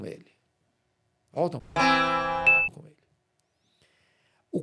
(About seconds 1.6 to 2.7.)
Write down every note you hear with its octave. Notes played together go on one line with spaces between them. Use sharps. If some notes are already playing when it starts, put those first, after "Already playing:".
E3 C4
E7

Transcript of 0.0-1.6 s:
ele. Voltam